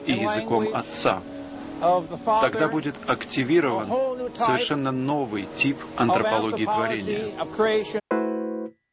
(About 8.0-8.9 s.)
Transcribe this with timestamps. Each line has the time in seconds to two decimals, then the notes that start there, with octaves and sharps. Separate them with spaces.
8.11 A3 E4 F#4 B4 C5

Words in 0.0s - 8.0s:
и языком Отца— тогда будет активирован совершенно новый тип антропологии творения.